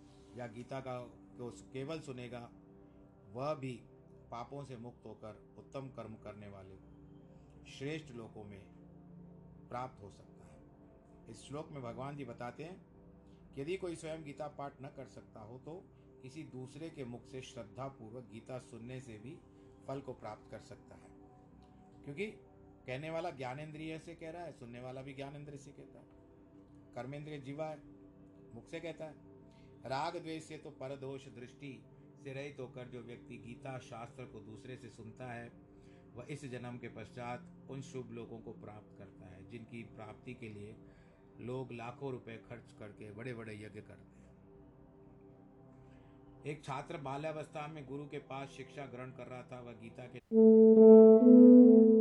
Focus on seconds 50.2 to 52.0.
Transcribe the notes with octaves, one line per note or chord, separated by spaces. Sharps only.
A3
A3
B3
A3